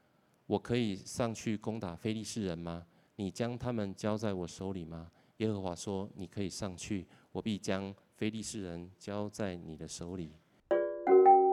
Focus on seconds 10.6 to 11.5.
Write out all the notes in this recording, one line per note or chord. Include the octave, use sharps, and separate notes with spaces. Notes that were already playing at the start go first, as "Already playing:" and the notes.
F4 G#4 B4 D5
C#4 F#4 A#4 F#5
G5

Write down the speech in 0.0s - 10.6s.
：“我可以上去攻打非利士人吗？你将他们交在我手里吗？”耶和华说：“你可以上去，我必将非利士人交在你的手里。”